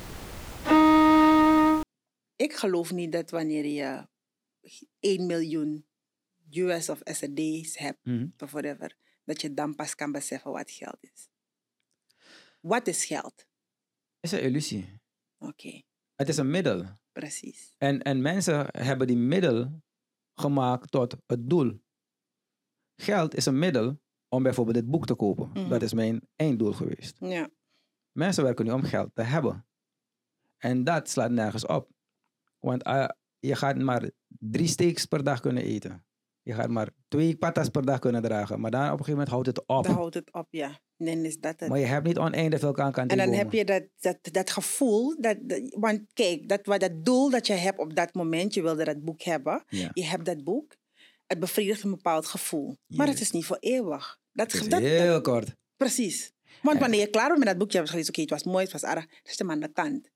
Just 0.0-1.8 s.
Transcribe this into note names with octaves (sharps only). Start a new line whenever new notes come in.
D#4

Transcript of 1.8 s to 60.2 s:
Ik geloof niet dat wanneer je 1 miljoen US of SD's hebt, of whatever, dat je dan pas kan beseffen wat geld is. Wat is geld? is een illusie. Oké, Het is een middel. precies. En, en mensen hebben die middel gemaakt tot het doel. Geld is een middel om bijvoorbeeld dit boek te kopen. Mhm. Dat is mijn einddoel geweest. Ja. Mensen werken nu om geld te hebben. En dat slaat nergens op. Want eh, je gaat maar drie steaks per dag kunnen eten. Je gaat maar twee patas per dag kunnen dragen. Maar dan op een gegeven moment houdt het op. Dan houdt het op, ja. Dan is dat het. Maar je hebt niet oneindig veel kan En dan heb je dat, dat, dat gevoel, dat, dat- want kijk, dat, wat dat doel dat je hebt op dat moment, je wilde dat boek hebben, Ja. je hebt dat boek, het bevredigt een bepaald gevoel. Maar het is niet voor eeuwig. Dat, is dat, heel kort. precies. Want wanneer je klaar bent met dat boek, je hebt gelezen, oké, het was mooi, het was aardig, dan is hem aan de kant.